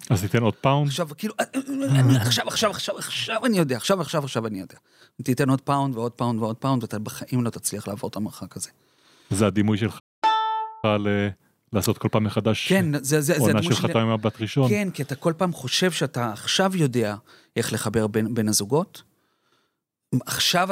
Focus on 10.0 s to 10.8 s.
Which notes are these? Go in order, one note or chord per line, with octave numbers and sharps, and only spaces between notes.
A4